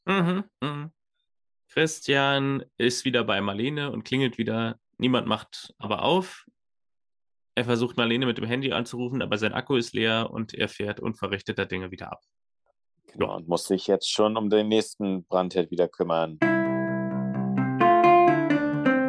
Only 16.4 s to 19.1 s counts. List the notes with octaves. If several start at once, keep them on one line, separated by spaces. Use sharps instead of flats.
C2 E4
C2
C2
C2
C2
C3
A3 F4
D2 F4
D3 E4
D2 D4
D2
C4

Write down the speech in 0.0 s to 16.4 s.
Mhm. Mhm. Christian ist wieder bei Marlene und klingelt wieder. Niemand macht aber auf. Er versucht Marlene mit dem Handy anzurufen, aber sein Akku ist leer und er fährt unverrichteter Dinge wieder ab. Genau, und muss sich jetzt schon um den nächsten Brandherd wieder kümmern.